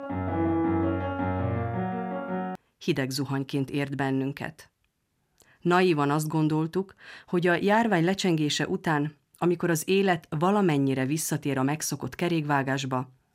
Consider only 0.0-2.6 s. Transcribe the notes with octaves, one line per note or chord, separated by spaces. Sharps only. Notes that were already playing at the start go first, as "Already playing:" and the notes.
Already playing: C#4
F#2
E3
E3
F#2
C#4
C#4
F#2
A#2
A#3
F#3
A#3
C#4
F#3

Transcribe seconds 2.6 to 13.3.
hideg zuhanyként ért bennünket. Naívan azt gondoltuk, hogy a járvány lecsengése után, amikor az élet valamennyire visszatér a megszokott kerékvágásba,